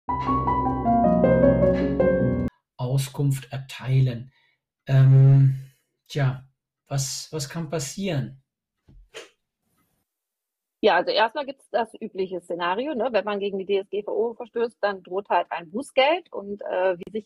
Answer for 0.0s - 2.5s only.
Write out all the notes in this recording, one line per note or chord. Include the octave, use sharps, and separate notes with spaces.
C2 B5
C2 C#6
C2 B5
C2 G5
A#2 F5
F3 D#5
C2 C5
C2 C#5
F#3 C#5
C#3
F#3 C5
E1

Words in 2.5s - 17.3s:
Auskunft erteilen. Ähm, tja, was, was kann passieren? Ja, also erstmal gibt es das übliche Szenario, ne? wenn man gegen die DSGVO verstößt, dann droht halt ein Bußgeld und äh, wie sich